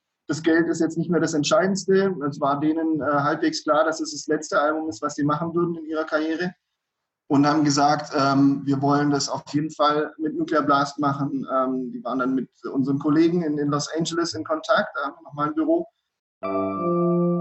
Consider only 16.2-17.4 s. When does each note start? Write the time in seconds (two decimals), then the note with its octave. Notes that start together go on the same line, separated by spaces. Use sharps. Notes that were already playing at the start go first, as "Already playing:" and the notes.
16.43 G2 E5 D6
16.77 F3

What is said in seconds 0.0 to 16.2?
das Geld ist jetzt nicht mehr das Entscheidendste. Es war denen äh, halbwegs klar, dass es das letzte Album ist, was sie machen würden in ihrer Karriere. und haben gesagt, ähm, wir wollen das auf jeden Fall mit Nuclear Blast machen. Ähm, die waren dann mit unseren Kollegen in, in Los Angeles in Kontakt, da haben wir nochmal ein Büro